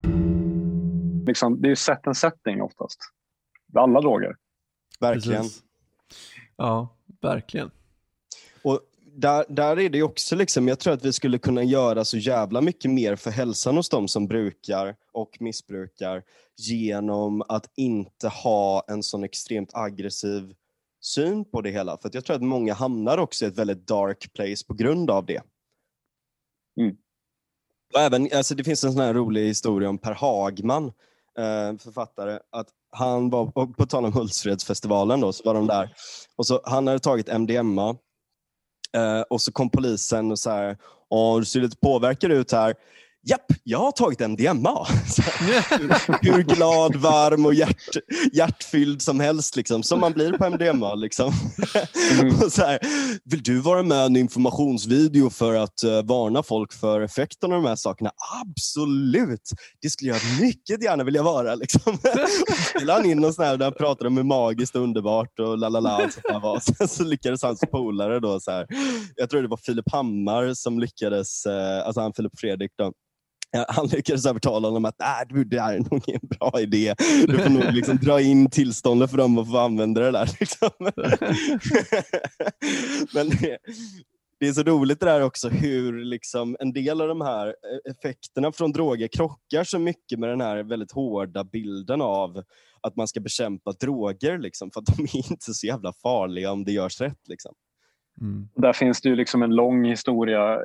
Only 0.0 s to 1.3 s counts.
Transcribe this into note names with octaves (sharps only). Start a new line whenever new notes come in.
E2 F3